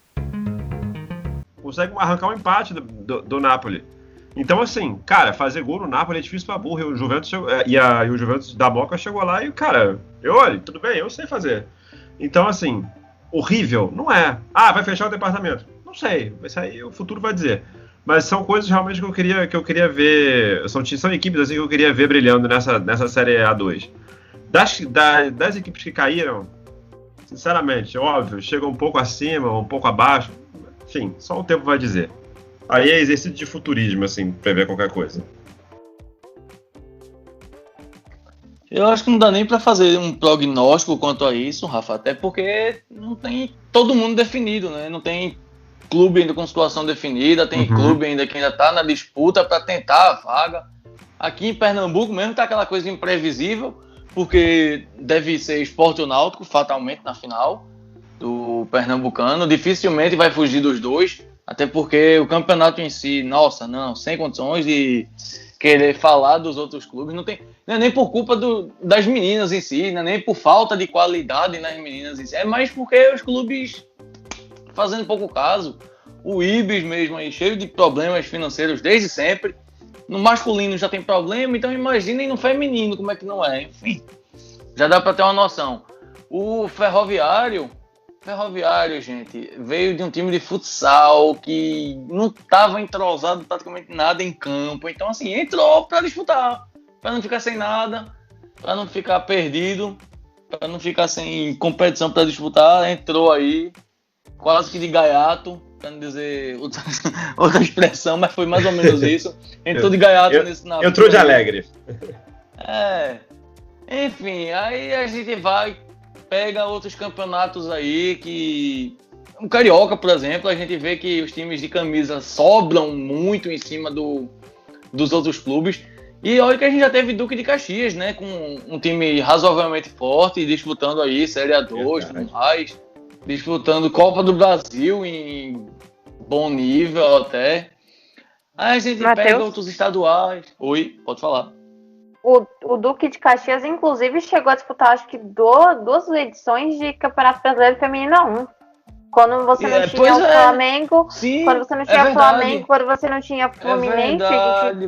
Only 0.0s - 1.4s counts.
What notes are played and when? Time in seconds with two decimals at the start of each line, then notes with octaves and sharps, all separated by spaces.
0.17 C#2
0.33 G#3
0.46 G#2
0.58 C#2
0.70 C#2
0.82 G#2
0.95 D#3
1.10 F3
1.24 C#2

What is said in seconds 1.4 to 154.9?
Consegue arrancar um empate do, do, do, Napoli. Então, assim, cara, fazer gol no Napoli é difícil pra burro. E o Juventus, é, e, a, e o Juventus da Moca chegou lá e, cara, eu olho, tudo bem, eu sei fazer. Então, assim, horrível, não é. Ah, vai fechar o departamento. Não sei, isso aí o futuro vai dizer. Mas são coisas realmente que eu queria, que eu queria ver. São, são equipes assim que eu queria ver brilhando nessa, nessa série A2. Das, das, das equipes que caíram, sinceramente, óbvio, chegam um pouco acima, um pouco abaixo. Enfim, só o tempo vai dizer. Aí é exercício de futurismo, assim, prever qualquer coisa. Eu acho que não dá nem para fazer um prognóstico quanto a isso, Rafa, até porque não tem todo mundo definido, né? Não tem clube ainda com situação definida, tem uhum. clube ainda que ainda está na disputa para tentar a vaga. Aqui em Pernambuco mesmo está aquela coisa imprevisível, porque deve ser esporte ou náutico, fatalmente, na final do Pernambucano. Dificilmente vai fugir dos dois, até porque o campeonato em si, nossa, não, sem condições de querer falar dos outros clubes. Não, tem, não é nem por culpa do, das meninas em si, não é nem por falta de qualidade nas meninas em si, é mais porque os clubes fazendo pouco caso. O Ibis mesmo aí, cheio de problemas financeiros desde sempre. No masculino já tem problema, então imaginem no feminino como é que não é. Enfim, já dá para ter uma noção. O Ferroviário, Ferroviário, gente, veio de um time de futsal que não estava entrosado praticamente nada em campo. Então, assim, entrou para disputar, para não ficar sem nada, para não ficar perdido, para não ficar sem competição para disputar. Entrou aí, quase que de gaiato, para não dizer outra, outra, expressão, mas foi mais ou menos isso. Entrou de gaiato eu, nesse navio. Entrou de alegre. É. Enfim, aí a gente vai, pega outros campeonatos aí que. O Carioca, por exemplo, a gente vê que os times de camisa sobram muito em cima do, dos outros clubes. E olha que a gente já teve Duque de Caxias, né? Com um time razoavelmente forte, disputando aí Série A2, tudo mais disputando Copa do Brasil em bom nível até. Aí a gente Mateus? pega outros estaduais. Oi, pode falar. O, o, Duque de Caxias, inclusive, chegou a disputar, acho que do, duas edições de Campeonato Brasileiro Feminino 1. Quando você não é, tinha o é. Flamengo, Sim, quando você não tinha é Flamengo, quando você não tinha Fluminense, é verdade,